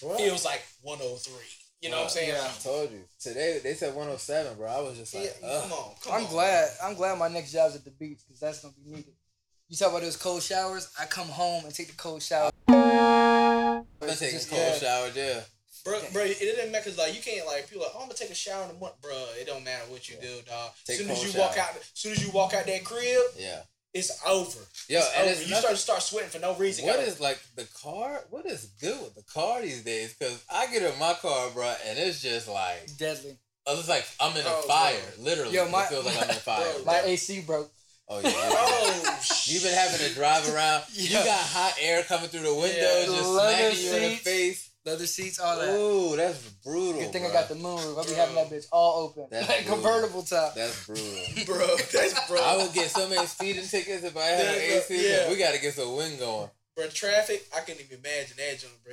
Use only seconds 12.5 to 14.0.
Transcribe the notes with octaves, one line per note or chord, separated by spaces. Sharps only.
A#3 B3 C#5 G#5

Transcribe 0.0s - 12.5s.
Bro. Feels like one hundred three. You know what I'm saying? Yeah. I told you. Today they said 107, bro. I was just like, Yeah, ugh. come on, come I'm on. glad. I'm glad my next job's at the beach because that's gonna be needed. You talk about those cold showers. I come home and take the cold shower.